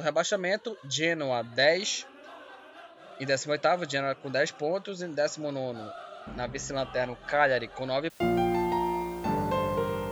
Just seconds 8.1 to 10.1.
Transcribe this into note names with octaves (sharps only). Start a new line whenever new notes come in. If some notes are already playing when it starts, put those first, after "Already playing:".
A#1 A#2 F3 F5
G5
A5
A#5
A1 G2 D3 A5
C5
A#4